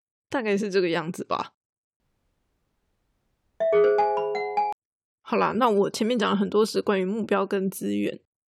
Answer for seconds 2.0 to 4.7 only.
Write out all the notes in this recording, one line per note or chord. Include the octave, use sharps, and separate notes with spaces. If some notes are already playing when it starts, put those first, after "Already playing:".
E5
G#4
C5
G#5
B5
F#5
G#5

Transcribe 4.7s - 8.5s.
好啦，那我前面讲了很多是关于目标跟资源，